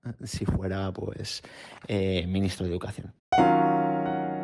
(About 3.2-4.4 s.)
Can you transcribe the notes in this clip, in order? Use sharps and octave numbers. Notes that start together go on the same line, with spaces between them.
F#5
D#3 F#3 C#4 F4 F5
F#5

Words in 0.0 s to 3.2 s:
si fuera pues eh, ministro de Educación.